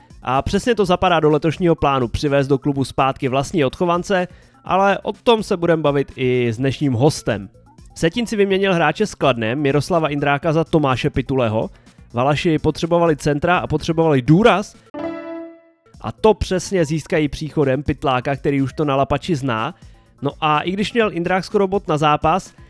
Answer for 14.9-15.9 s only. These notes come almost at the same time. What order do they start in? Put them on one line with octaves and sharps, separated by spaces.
D4 E4 E5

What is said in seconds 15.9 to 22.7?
a to přesně získají příchodem Pytláka, který už to na lapači zná. No a i když měl Indrák skoro bod na zápas,